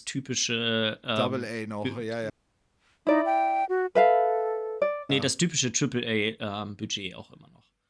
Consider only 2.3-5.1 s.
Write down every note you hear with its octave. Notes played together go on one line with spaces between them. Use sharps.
D#4 E4 D5
G5
F#4
A4 B4 E5 F5
D5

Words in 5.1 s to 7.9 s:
Nee, das typische Triple A ähm, Budget auch immer noch.